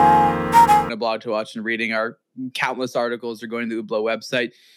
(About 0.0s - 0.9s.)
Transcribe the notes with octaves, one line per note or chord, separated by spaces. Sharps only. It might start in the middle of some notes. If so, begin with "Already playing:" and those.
Already playing: F2 D#3 A#3 F4 C5 G#5
A#5
G#5